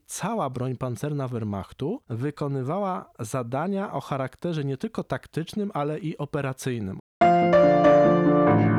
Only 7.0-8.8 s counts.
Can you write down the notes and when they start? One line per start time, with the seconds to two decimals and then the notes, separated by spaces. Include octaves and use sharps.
7.21 F3 F5
7.42 F3
7.53 D5
7.63 D3
7.84 D3 D5
8.05 F3
8.26 D3
8.47 A1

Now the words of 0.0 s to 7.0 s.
cała broń pancerna Wehrmachtu wykonywała zadania o charakterze nie tylko taktycznym, ale i operacyjnym.